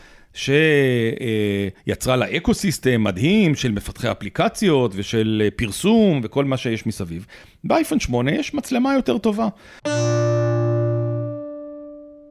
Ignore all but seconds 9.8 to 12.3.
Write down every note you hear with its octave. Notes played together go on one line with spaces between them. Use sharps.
A#2 D4